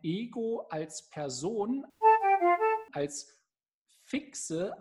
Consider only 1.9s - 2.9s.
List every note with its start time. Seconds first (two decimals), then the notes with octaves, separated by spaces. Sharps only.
2.02 A4 A5
2.21 G4 G5
2.40 F4 F5
2.59 A4 A5